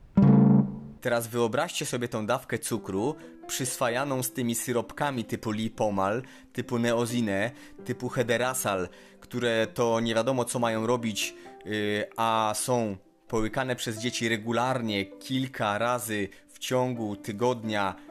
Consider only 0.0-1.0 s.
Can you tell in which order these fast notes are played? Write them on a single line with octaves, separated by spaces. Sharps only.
G3 C#3 A3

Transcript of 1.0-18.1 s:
teraz wyobraźcie sobie tą dawkę cukru przyswajaną z tymi syropkami typu Lipomal, typu Neozinę, typu Hederasal, które to nie wiadomo co mają robić, yy, a są połykane przez dzieci regularnie kilka razy w ciągu tygodnia